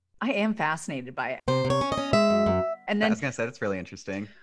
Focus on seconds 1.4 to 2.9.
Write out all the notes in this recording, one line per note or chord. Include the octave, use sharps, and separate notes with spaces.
C3 C5
C3
C#5
C#4
D#5
C#4
G#3 E5
F#2
F#2